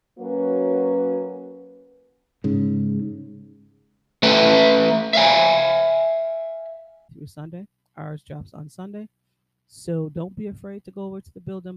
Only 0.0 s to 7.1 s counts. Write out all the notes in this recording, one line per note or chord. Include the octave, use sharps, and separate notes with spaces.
F#3 A#3 C#4 F#4 B4
G#2 C#3
A3 A4 B4 E5 G5 A5
E5 F5 G#5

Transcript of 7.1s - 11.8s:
through Sunday. Ours drops on Sunday. So don't be afraid to go over to the Built in